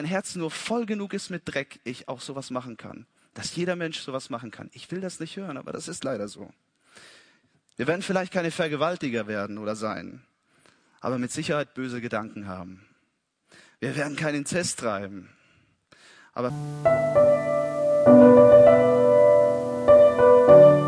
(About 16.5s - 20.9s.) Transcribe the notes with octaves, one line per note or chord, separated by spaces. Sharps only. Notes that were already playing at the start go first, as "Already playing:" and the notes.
Already playing: D3
E5
D5
B2 B3 D4 D5
B4
D5
D5
E5
D5
B4
D3 F#3 D4 D5